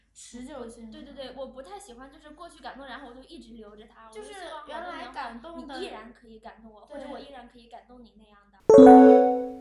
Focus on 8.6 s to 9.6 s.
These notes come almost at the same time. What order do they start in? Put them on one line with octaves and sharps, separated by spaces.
A4 C#5 C4 B4 F#5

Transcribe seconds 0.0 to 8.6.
持久性。对对对，我不太喜欢就是过去感动，然后我就一直留着它。就是原来感动的你依然可以感动我，或者我依然可以感动你那样的。